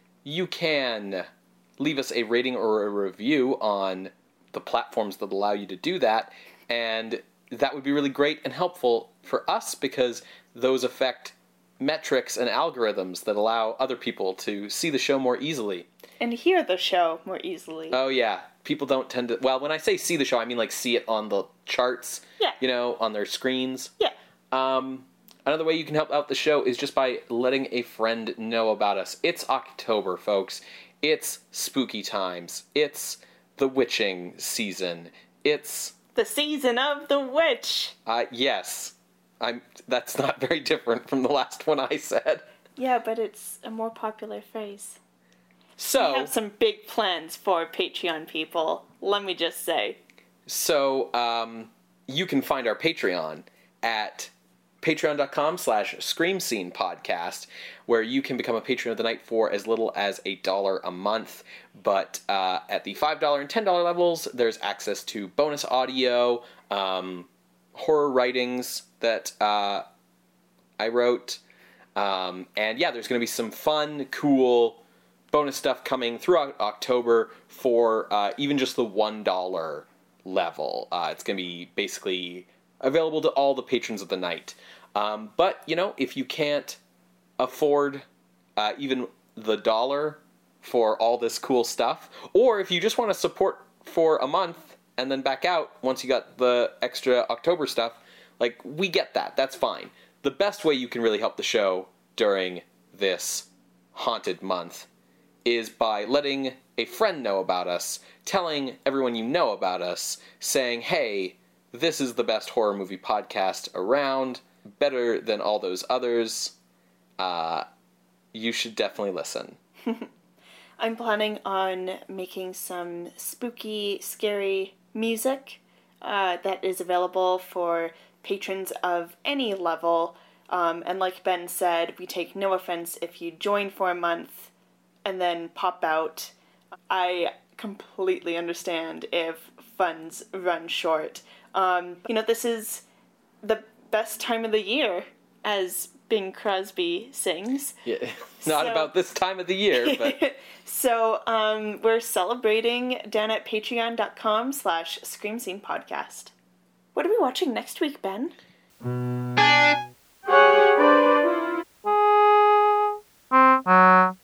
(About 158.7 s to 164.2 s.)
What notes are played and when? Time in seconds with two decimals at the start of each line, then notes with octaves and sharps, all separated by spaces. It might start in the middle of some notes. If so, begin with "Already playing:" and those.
158.81 B2
159.38 D4 G#5
160.27 G4 G#4 C#5 F#5 G#5
160.77 D4 B4 C5 D5
161.22 E4 F4
161.87 G#4
163.33 C4
163.67 F#3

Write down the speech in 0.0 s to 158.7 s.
You can leave us a rating or a review on the platforms that allow you to do that, and that would be really great and helpful for us because those affect metrics and algorithms that allow other people to see the show more easily. And hear the show more easily. Oh yeah, people don't tend to. Well, when I say see the show, I mean like see it on the charts. Yeah. You know, on their screens. yeah. Um, another way you can help out the show is just by letting a friend know about us. It's October, folks. It's spooky times. It's the witching season. It's The season of the witch. uh yes. I'm that's not very different from the last one I said. Yeah, but it's a more popular phrase. We have some big plans for Patreon people. Let me just say. So um, you can find our Patreon at patreon.com slash scream scene podcast where you can become a patron of the night for as little as a dollar a month but uh, at the $5 and $10 levels there's access to bonus audio um, horror writings that uh, i wrote um, and yeah there's going to be some fun cool bonus stuff coming throughout October for uh, even just the one dollar level. Uh, it's going to be basically available to all the patrons of the night. Um, but you know, if you can't afford uh, even the dollar for all this cool stuff, or if you just want to support for a month and then back out once you got the extra October stuff, like we get that. That's fine. The best way you can really help the show during this haunted month is by letting a friend know about us, telling everyone you know about us, saying, hey, This is the best horror movie podcast around, better than all those others. Uh, you should definitely listen. I'm planning on making some spooky, scary music uh, that is available for patrons of any level. Um, and like Ben said, we take no offense if you join for a month and then pop out. I completely understand if funds run short. Um, you know, this is the best time of the year, as Bing Crosby sings. Yeah, not So- about this time of the year, but So um, we're celebrating down at patreon.com slash scream scene podcast. What are we watching next week, Ben?